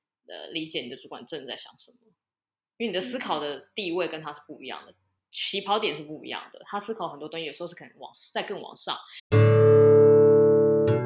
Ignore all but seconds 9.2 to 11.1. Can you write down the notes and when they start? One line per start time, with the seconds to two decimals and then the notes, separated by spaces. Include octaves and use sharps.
9.32 A2 D3
10.87 B2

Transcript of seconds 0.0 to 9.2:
呃理解你的主管真的在想什么，因为你的思考的地位跟他是不一样的。起跑点是不一样的，他思考很多东西，有时候是可能往再更往上。